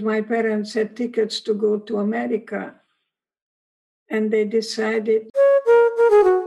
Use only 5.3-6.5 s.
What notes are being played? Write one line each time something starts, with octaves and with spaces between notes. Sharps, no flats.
C#5
A#4
A#4
G#4
F#4